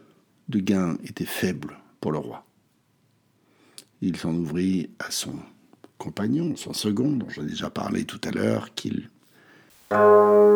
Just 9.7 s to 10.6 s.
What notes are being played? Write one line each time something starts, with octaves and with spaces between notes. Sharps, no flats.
G#2 G#3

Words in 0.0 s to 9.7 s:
de gain était faible pour le roi. Il s'en ouvrit à son compagnon, son second, dont j'ai déjà parlé tout à l'heure, qui